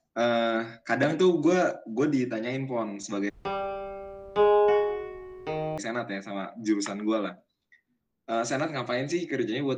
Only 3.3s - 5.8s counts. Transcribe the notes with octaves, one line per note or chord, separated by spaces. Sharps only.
G3
G#3
F#4
D#3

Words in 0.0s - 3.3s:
uh, kadang tuh gue gue ditanyain Pon sebagai